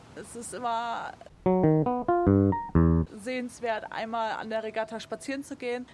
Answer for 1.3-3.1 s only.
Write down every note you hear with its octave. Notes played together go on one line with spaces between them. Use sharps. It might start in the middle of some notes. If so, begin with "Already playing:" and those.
F#3
D#3
B3
F4
G2
A#5
E2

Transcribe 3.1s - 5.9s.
sehenswert, einmal an der Regatta spazieren zu gehen.